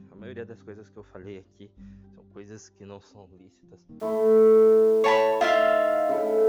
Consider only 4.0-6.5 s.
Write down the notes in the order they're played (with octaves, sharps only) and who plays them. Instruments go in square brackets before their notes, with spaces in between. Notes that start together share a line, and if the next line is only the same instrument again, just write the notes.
[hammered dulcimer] A3 E4
[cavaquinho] C#5 A5 B5
[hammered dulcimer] D#4 [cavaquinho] F4 E5 F5
[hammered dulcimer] C#3 E4 A4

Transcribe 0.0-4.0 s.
A maioria das coisas que eu falei aqui são coisas que não são lícitas.